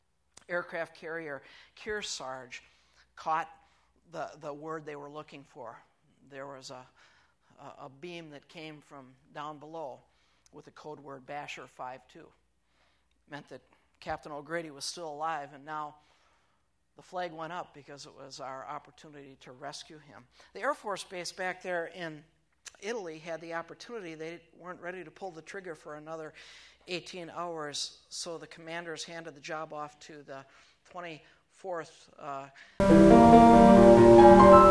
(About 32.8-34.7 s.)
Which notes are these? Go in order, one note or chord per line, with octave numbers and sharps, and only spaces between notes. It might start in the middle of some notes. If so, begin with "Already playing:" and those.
Already playing: G3
E3
A#3
A#3
G3
A#2
A#2
G3 G#5
A#2 C6
E6